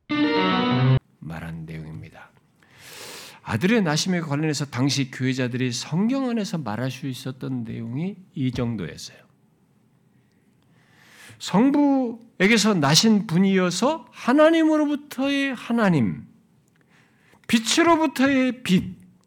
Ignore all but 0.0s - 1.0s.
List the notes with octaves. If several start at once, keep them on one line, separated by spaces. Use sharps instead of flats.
D4
A#4
F#3
B3
C3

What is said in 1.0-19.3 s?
말한 내용입니다. 아들의 나심에 관련해서 당시 교회자들이 성경 안에서 말할 수 있었던 내용이 이 정도였어요. 성부에게서 나신 분이어서 하나님으로부터의 하나님, 빛으로부터의 빛,